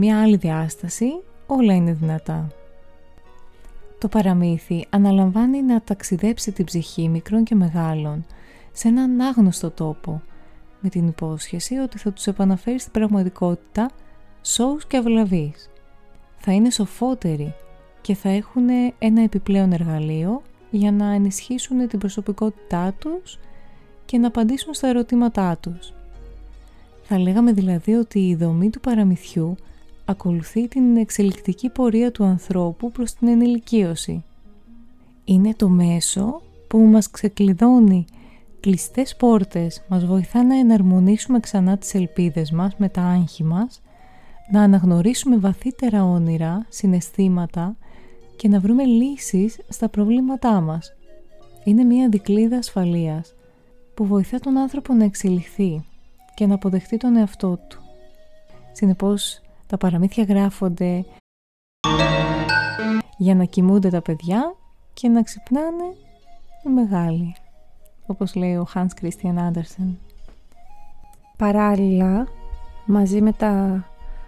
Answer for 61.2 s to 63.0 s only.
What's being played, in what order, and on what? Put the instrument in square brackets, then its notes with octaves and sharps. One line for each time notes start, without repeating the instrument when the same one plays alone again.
[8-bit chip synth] A1 D#3 A#5 [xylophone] A5 C#6 D6
[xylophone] C#5 E5 E7
A5 F#6 G6
[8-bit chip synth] A3